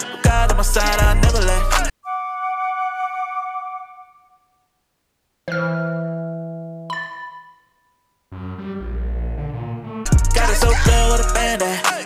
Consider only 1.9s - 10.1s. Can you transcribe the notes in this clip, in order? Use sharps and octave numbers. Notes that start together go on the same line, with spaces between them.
F#5 D6
E3 C5 F6
B5 A6
F#2
G3
A#1
D3
A#2
A3